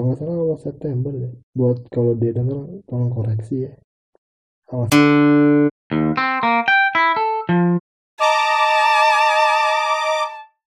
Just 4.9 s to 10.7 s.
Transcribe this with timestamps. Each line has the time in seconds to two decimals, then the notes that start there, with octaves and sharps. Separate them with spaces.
4.92 D3
5.92 D#2
6.17 C4
6.43 A#3
6.68 G5
6.95 E4
7.16 A4
7.49 F3
8.19 D#5 A5 A#5 D6